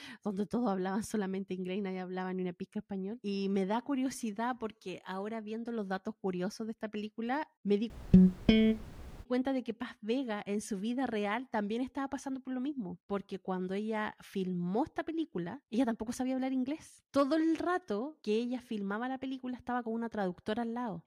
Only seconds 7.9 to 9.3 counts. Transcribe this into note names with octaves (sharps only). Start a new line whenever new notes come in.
F#3
A3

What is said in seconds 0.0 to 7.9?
donde todos hablaban solamente inglés y nadie hablaba ni una pizca español. Y me da curiosidad porque ahora viendo los datos curiosos de esta película, me di